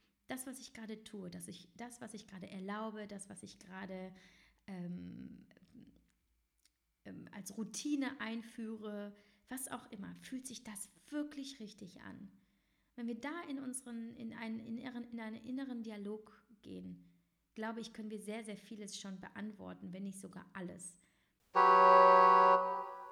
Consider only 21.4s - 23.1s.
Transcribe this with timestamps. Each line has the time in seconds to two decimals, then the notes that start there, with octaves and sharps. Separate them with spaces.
21.55 F#3 G4 B4 C#5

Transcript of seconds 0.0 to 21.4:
das, was ich gerade tue, dass ich, das, was ich gerade erlaube, das, was ich gerade ähm, ähm, als Routine einführe, was auch immer, fühlt sich das wirklich richtig an? Wenn wir da in unseren, in einen inneren, in einen inneren Dialog gehen, glaube ich, können wir sehr, sehr vieles schon beantworten, wenn nicht sogar alles,